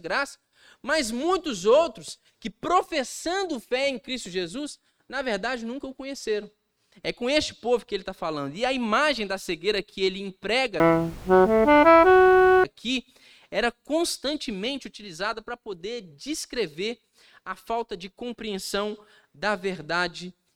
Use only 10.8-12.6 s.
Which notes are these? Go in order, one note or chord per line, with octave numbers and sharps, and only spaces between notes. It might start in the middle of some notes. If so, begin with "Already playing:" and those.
Already playing: E3
F#3
A3
D4
E4
F#4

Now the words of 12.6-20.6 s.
aqui era constantemente utilizada para poder descrever a falta de compreensão da verdade